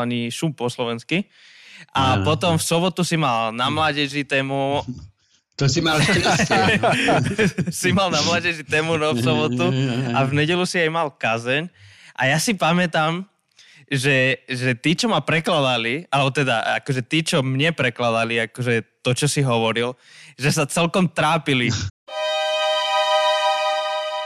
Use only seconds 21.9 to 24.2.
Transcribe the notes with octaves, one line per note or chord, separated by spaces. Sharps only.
D#5 G5 B5 D#6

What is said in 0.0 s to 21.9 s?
ani šum po slovensky. A ano. potom v sobotu si mal na mládeži tému to si mal si mal na mládeži tému no v sobotu a v nedelu si aj mal kazeň. A ja si pamätám, že, že tí, čo ma prekladali, alebo teda akože tí, čo mne prekladali, akože to, čo si hovoril, že sa celkom trápili.